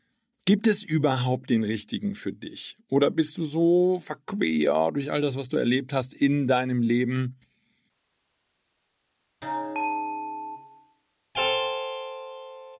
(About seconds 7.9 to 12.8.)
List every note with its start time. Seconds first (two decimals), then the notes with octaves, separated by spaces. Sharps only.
9.42 C#3 D#4
9.76 A5
11.35 A4 C5 F5 G5 G#5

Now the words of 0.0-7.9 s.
Gibt es überhaupt den richtigen für dich? Oder bist du so verquer durch all das, was du erlebt hast in deinem Leben,